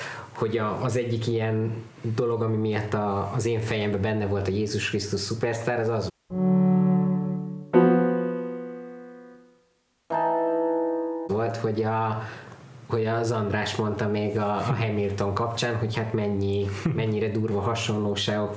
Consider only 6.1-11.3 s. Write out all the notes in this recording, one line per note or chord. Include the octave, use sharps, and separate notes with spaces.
D3 F#3
F3 B3 F#4
E3 D#4 A5